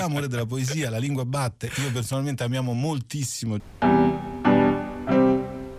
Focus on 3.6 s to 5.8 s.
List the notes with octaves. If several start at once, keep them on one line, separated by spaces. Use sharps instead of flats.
E2 C3 G3
E2 B2 G3 D4
C3 G3 C4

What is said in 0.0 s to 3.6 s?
amore della poesia, la lingua batte. Io personalmente amiamo moltissimo